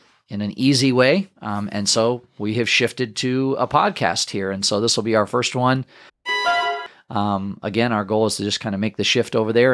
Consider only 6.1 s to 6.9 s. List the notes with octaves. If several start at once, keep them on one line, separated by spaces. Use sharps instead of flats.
G#4 B5
C5 F5 G#5
G#4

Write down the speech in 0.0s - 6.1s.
in an easy way. Um, and so we have shifted to a podcast here. And so this will be our first one.